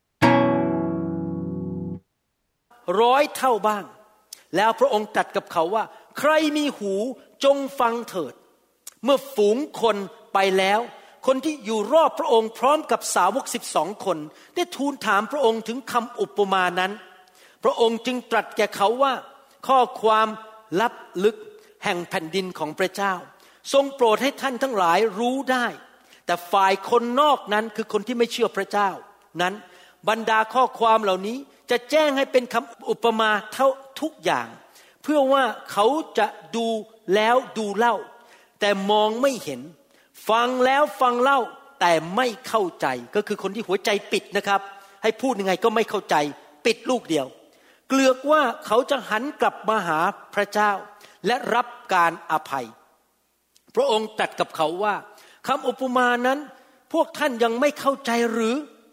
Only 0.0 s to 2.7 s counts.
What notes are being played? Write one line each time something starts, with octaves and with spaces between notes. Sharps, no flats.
F#2 B2 E3 C#4 E4 A#5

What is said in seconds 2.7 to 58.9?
ร้อยเท่าบ้างแล้วพระองค์ตรัสกับเขาว่าใครมีหูจงฟังเถิดเมื่อฝูงคนไปแล้วคนที่อยู่รอบพระองค์พร้อมกับสาวกสิบสองคนได้ทูลถามพระองค์ถึงคำอุปมานั้นพระองค์จึงตรัสแก่เขาว่าข้อความลับลึกแห่งแผ่นดินของพระเจ้าทรงโปรดให้ท่านทั้งหลายรู้ได้แต่ฝ่ายคนนอกนั้นคือคนที่ไม่เชื่อพระเจ้านั้นบรรดาข้อความเหล่านี้จะแจ้งให้เป็นคำอุปมาเท่าทุกอย่างเพื่อว่าเขาจะดูแล้วดูเล่าแต่มองไม่เห็นฟังแล้วฟังเล่าแต่ไม่เข้าใจก็คือคนที่หัวใจปิดนะครับให้พูดยังไงก็ไม่เข้าใจปิดลูกเดียวเกลือกว่าเขาจะหันกลับมาหาพระเจ้าและรับการอภัยพระองค์ตรัสกับเขาว่าคำอุปมานั้นพวกท่านยังไม่เข้าใจหรือ